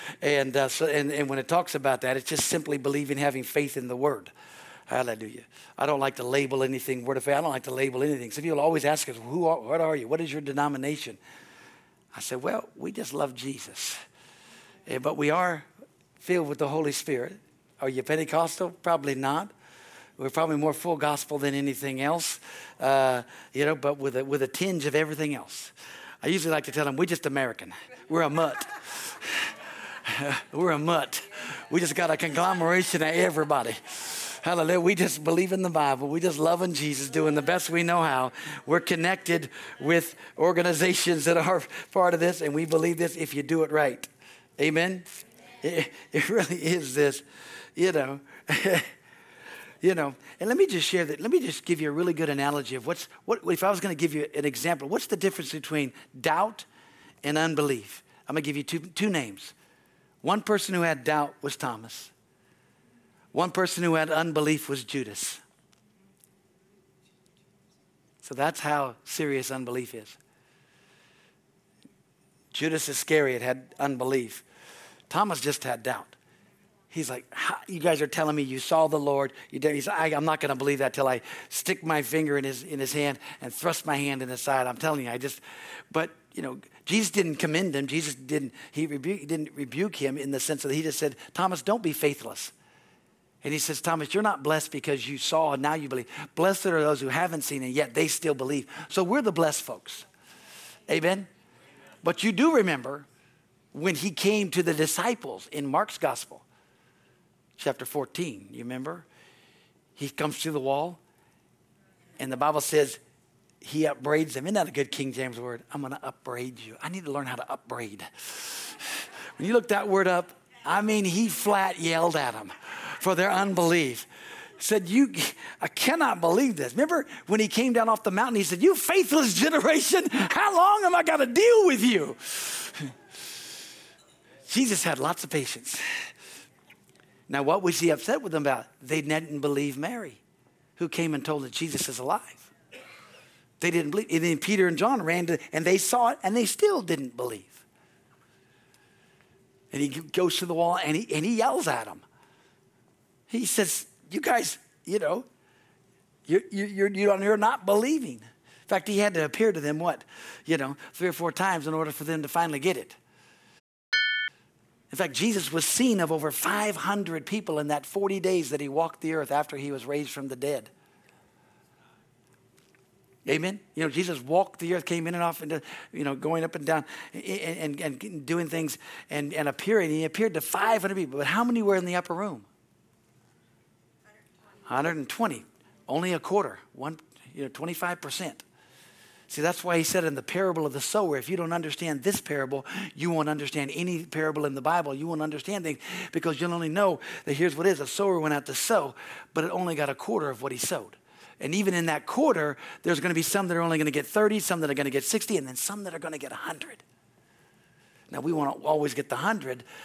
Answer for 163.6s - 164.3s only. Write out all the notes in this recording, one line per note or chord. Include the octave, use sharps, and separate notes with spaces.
F#6 A6 C#7 G7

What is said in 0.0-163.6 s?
And, uh, so, and, and when it talks about that, it's just simply believing, having faith in the word. Hallelujah. I don't like to label anything word of faith. I don't like to label anything. So people always ask us, Who are, what are you? What is your denomination? I said, Well, we just love Jesus. But we are filled with the Holy Spirit. Are you Pentecostal? Probably not. We're probably more full gospel than anything else, uh, you know, but with a, with a tinge of everything else. I usually like to tell them, we're just American. We're a mutt. we're a mutt. We just got a conglomeration of everybody. Hallelujah. We just believe in the Bible. We just love in Jesus, doing the best we know how. We're connected with organizations that are part of this, and we believe this if you do it right. Amen? It, it really is this, you know. You know, and let me just share that. Let me just give you a really good analogy of what's, what, if I was going to give you an example, what's the difference between doubt and unbelief? I'm going to give you two, two names. One person who had doubt was Thomas, one person who had unbelief was Judas. So that's how serious unbelief is. Judas Iscariot had unbelief. Thomas just had doubt. He's like, you guys are telling me you saw the Lord. You did. He's, I, am not going to believe that till I stick my finger in his in his hand and thrust my hand in his side. I'm telling you, I just. But you know, Jesus didn't commend him. Jesus didn't. He, rebu- didn't rebuke him in the sense that he just said, Thomas, don't be faithless. And he says, Thomas, you're not blessed because you saw and now you believe. Blessed are those who haven't seen and yet they still believe. So we're the blessed folks. Amen. But you do remember when he came to the disciples in Mark's gospel chapter 14. You remember? He comes to the wall, and the Bible says he upbraids them. Isn't that a good King James word? I'm going to upbraid you. I need to learn how to upbraid. When you look that word up, I mean, he flat yelled at them for their unbelief. Said, You, I cannot believe this. Remember when he came down off the mountain, he said, You faithless generation, how long am I going to deal with you? Jesus had lots of patience. Now, what was he upset with them about? They didn't believe Mary, who came and told that Jesus is alive. They didn't believe. And then Peter and John ran to, and they saw it, and they still didn't believe. And he goes to the wall and he, and he yells at them. He says, You guys, you know, you're, you're, you're not believing. In fact, he had to appear to them, what? You know, three or four times in order for them to finally get it.